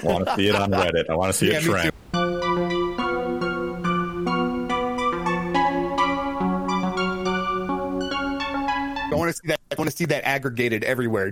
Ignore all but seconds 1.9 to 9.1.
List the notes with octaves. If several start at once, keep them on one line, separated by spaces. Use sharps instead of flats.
F3 D6 F#6
B5 D6
F3
B5 D6
B3 C#6 F6
F3 C#6 F6
F3 D6 F#6
B3 C#6 F6
B3 B5 D6
B5 D6
F3
A5 C#6
C#4 G#5 B5
C#4 B5 D6
F#3
B5 D6
F#3
C#6 F6
F#3 D6 F#6
C#4
F#6
C#4 C#6 F6
A5 C#6
C#4
G#5 B5
A5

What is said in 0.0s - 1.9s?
I want to see it on Reddit. I want to see Yeah, it me trend.